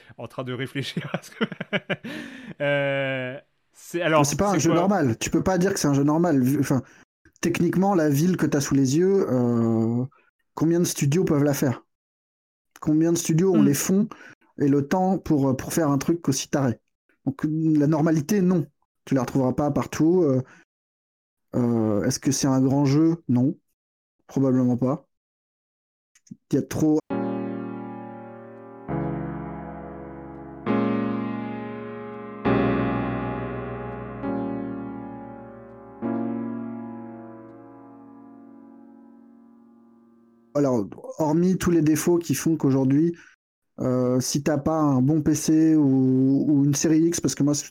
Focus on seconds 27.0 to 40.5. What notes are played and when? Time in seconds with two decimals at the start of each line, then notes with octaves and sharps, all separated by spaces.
27.10 A#2 G3 C#4
28.88 C#2 C#3 E3
30.66 A#2 G#3 C#4
32.45 B1 A#2 G#3 C#4 G4
34.23 A#2 G3 C#4
36.02 A#2 A#3 C#4 E4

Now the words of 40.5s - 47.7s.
Alors, hormis tous les défauts qui font qu'aujourd'hui, euh, si t'as pas un bon PC ou, une série X, parce que moi c'est